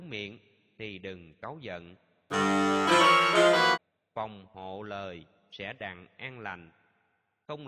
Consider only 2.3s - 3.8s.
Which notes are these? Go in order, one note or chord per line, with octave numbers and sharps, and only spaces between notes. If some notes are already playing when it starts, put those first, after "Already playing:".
G2 D3
F3 E4
E3 F3 E4 A#4 C#5
F3 G#3
E3 F3 A#3 E4 F#4 B4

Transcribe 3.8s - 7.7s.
phòng hộ lời sẽ đặng an lành. Không